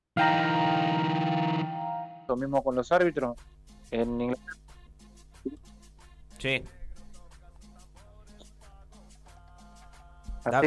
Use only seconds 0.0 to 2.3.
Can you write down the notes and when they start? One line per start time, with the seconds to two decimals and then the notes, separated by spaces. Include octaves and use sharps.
0.17 E3 D#4 F5 G5 A#5